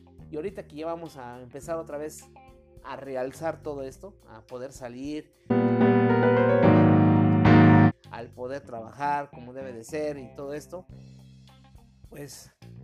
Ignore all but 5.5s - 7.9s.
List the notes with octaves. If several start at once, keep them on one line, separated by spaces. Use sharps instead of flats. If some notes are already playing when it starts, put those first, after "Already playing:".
Already playing: A#2 G3 B3
A#2 G3 B3
A#4
B4
C5
C#5
G#2 D#3 F#3 A#3 D5
G#2 D#3 F#3 A#3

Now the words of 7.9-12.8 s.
al poder trabajar como debe de ser y todo esto, pues